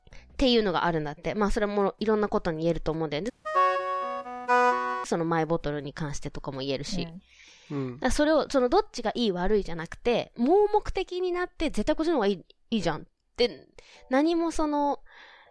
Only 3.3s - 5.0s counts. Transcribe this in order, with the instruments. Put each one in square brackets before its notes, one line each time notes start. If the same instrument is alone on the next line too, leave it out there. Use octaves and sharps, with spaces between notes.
[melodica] D#5
F#4 C#5
F#4
B3
B3
B3 B4
F#4